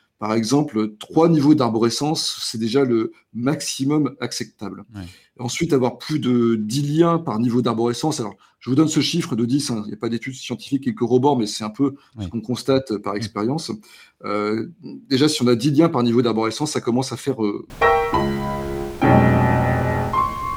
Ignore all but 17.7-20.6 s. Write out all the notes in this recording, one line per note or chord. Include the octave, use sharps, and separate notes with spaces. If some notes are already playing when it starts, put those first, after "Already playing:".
A#4 E5 G5 C#6 E6 A#6
C#2 B5
F1 G#2 B2 F#3 C#4 G5
C6 C#6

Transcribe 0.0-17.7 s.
Par exemple, trois niveaux d'arborescence, c'est déjà le maximum acceptable. Ensuite, avoir plus de 10 liens par niveau d'arborescence. Alors, je vous donne ce chiffre de 10, hein. il n'y a pas d'études scientifiques qui corroborent, mais c'est un peu ce qu'on constate par expérience. Euh, déjà, si on a 10 liens par niveau d'arborescence, ça commence à faire euh,